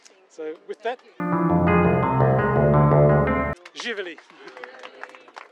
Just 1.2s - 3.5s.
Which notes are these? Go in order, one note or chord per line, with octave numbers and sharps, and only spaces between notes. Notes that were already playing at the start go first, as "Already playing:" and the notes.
Already playing: F3 D4 F4
E3
F2
F3 G#3 G#4
C2
C3
C2
G#3
D2
D3
D2
G#3
C4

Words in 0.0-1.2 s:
So with that,